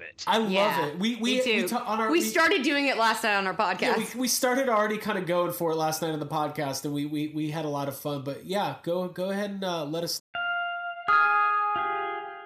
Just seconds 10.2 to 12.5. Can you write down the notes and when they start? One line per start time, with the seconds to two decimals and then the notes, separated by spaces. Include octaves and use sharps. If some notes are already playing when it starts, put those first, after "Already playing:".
10.35 F5
11.08 G#4 G#5 D#6 F6
11.76 F4 G4 G#4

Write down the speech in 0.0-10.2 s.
it. I love Yeah, it. We we me too. we, ta- on our, we started doing it last night on our podcast. Yeah, we, we started already kind of going for it last night on the podcast, and we, we, we had a lot of fun. But yeah, go go ahead and uh, let us